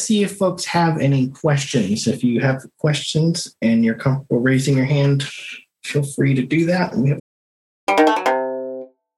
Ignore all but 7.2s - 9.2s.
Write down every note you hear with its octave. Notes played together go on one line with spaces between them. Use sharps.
G3
D#3
A3
F#3
C3